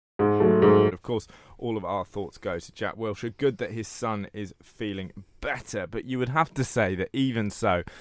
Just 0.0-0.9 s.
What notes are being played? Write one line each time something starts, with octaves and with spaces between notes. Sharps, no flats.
G#2
F#3 A3
G#2